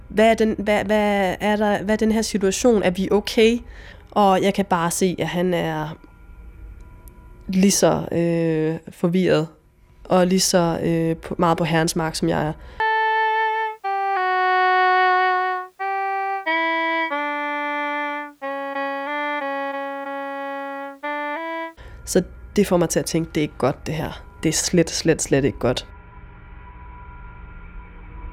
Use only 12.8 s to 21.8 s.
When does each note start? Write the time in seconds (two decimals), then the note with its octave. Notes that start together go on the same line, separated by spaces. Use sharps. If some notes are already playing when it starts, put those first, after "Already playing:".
Already playing: A4
13.84 G4
14.16 F#4
15.80 G4
16.46 E4
17.12 D4
18.42 C#4
18.75 C#4
19.07 D4
19.41 C#4
19.73 C#4
20.06 C#4
21.04 D4
21.36 E4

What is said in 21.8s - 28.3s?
Så det får mig til at tænke, det er ikke godt det her. Det er slet, slet, slet ikke godt.